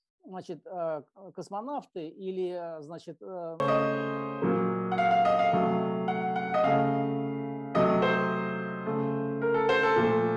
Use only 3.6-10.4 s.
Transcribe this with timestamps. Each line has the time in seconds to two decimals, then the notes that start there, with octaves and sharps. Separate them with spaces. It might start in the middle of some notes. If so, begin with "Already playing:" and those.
Already playing: C#3 A3 C5 C#5
3.68 D#5
4.42 A#2 F#3 A#3
4.92 F#5
4.98 F5
5.11 F5
5.25 D#5
5.39 F5
5.53 C3 F#3 A3
6.08 F#5
6.36 F#5
6.54 D#5
6.64 C#3 A3 F5
7.75 C3 F#3 A3 D#5
8.02 C5
8.86 C#3 A3
9.42 A#4
9.54 A4
9.69 C5
9.83 A4
9.96 A#2 F3 A3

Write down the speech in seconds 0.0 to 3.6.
значит, э, космонавты или, э, значит,